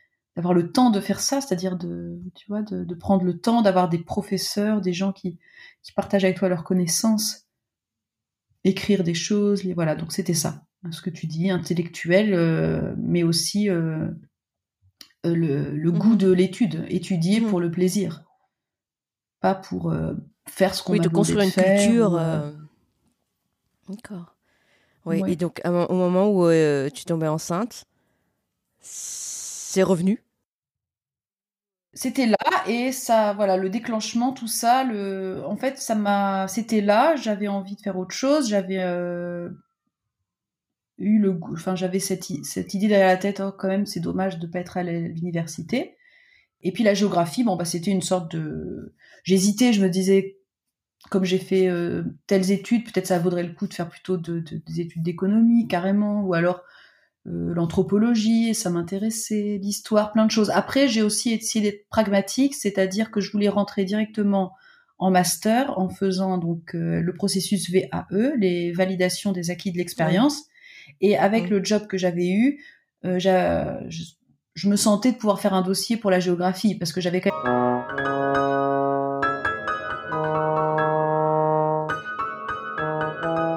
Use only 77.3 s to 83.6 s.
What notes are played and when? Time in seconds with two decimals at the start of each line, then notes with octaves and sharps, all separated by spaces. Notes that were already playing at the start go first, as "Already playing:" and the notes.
Already playing: C#5 D#5 A#5 C#6 D#6
77.45 B2 E6 G#6
77.89 C#3 F#6
77.98 G#6
78.05 D#6 F#6
78.35 D#6 F#6
79.22 E6 G#6
79.45 E6 G#6
79.68 D#6 F#6
79.89 D#6 F#6
80.12 D#3 B5 D#6
80.24 F#6
80.35 C#6 E6
80.56 C#6 E6
80.78 E6 G#6
81.89 D#6 F#6
82.19 C#6 E6
82.49 D#6 F#6
82.78 D#3 E6 G#6
83.01 D#6 F#6
83.23 E3 D#6 F#6
83.36 D#6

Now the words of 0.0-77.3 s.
d'avoir le temps de faire ça c'est-à-dire de tu vois de, de prendre le temps d'avoir des professeurs des gens qui qui partagent avec toi leurs connaissances écrire des choses les voilà donc c'était ça hein, ce que tu dis intellectuel euh, mais aussi euh, euh, le, le Mhm. goût de l'étude étudier Mhm. pour le plaisir pas pour euh, faire ce qu'on Oui, m'a de construire une faire, culture. ou, euh, euh, D'accord. Oui, Ouais. et donc au moment où tu tombais enceinte, c'est revenu? c'était là et ça, voilà, le déclenchement, tout ça, le, en fait, ça m'a, c'était là. J'avais envie de faire autre chose. J'avais euh, eu le, enfin, j'avais cette, cette idée derrière la tête. Oh, quand même, c'est dommage de pas être à l'université. Et puis la géographie, bon, bah, c'était une sorte de, j'hésitais. Je me disais, comme j'ai fait euh, telles études, peut-être ça vaudrait le coup de faire plutôt de, de, des études d'économie carrément, ou alors euh, l'anthropologie, ça m'intéressait, l'histoire, plein de choses. Après, j'ai aussi essayé d'être pragmatique, c'est-à-dire que je voulais rentrer directement en master en faisant donc euh, le processus VAE, les validations des acquis de l'expérience. Et avec le job que j'avais eu, euh, je, je, me sentais de pouvoir faire un dossier pour la géographie parce que j'avais quand